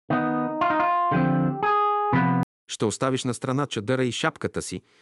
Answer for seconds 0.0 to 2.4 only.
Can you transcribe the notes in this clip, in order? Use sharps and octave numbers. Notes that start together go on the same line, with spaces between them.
D#3 B3 D#4
F4
D#4
F4
D3 F3 C4 G4
G#4
C3 F3 B3 B4